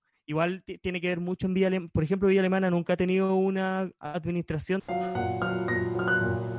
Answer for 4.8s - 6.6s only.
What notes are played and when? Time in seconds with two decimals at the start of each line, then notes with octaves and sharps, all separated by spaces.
4.89 F#3 F5
5.15 A#2 F#5
5.42 F#3 F6
5.68 A#2 A#6
5.95 F#3 F6
6.08 F#6
6.21 A#2